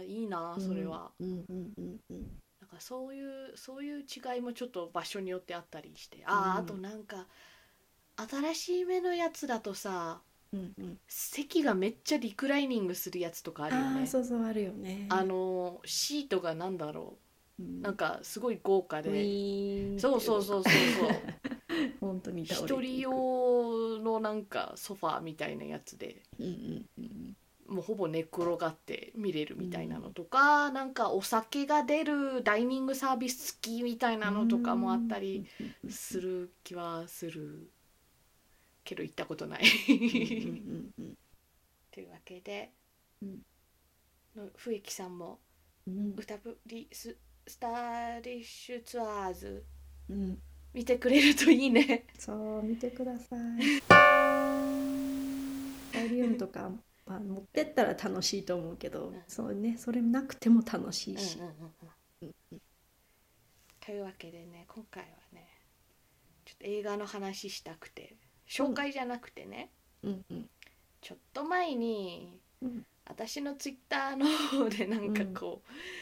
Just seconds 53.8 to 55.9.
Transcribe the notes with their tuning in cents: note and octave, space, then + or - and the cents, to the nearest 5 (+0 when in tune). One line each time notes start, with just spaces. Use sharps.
C#4 -40 D5 +0 F#5 -25